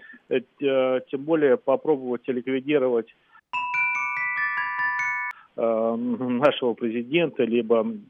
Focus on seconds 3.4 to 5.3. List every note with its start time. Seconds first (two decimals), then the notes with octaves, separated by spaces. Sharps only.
3.53 B5 E7
3.74 F#6 D7
3.95 D6 C#7
4.17 B5 B6
4.36 D6 A6
4.57 B5 G#6
4.78 B5 A6
4.99 F#6 C#7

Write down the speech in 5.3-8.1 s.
э, нашего президента, либо